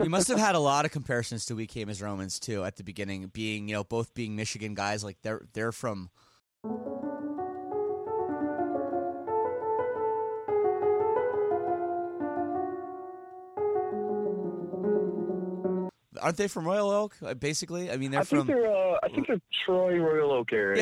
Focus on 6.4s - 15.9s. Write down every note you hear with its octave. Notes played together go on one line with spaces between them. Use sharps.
A3
B3
C#4
D4
D4
F#4
G#4
F#4
A4
F#4
D4
D4
F4
C#4
F4
A4
B4
A4
B4
A4
G#4
F#4
G#4
A4
B4
G#4
F4
F4
D4
F4
F#4
G#4
F#4
G#3
G#3
F#3
F3
F3
F#3
G#3
F#3
F3
F3
F#3
F#3